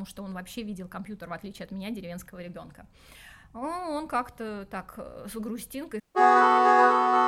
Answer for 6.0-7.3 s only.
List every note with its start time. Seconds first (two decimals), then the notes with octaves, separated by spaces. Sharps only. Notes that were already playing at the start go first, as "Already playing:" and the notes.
6.16 B3 F#4 G#4
6.36 B4
6.40 A4
6.64 G#4
6.78 B4
6.89 A4
7.12 A4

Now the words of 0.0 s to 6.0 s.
что он вообще видел компьютер, в отличие от меня, деревенского ребенка. Он как-то так э, с грустинкой